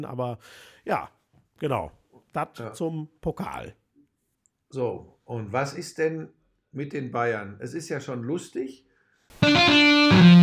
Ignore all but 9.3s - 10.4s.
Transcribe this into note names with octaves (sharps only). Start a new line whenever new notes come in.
D4
F4
D4
F#3
F3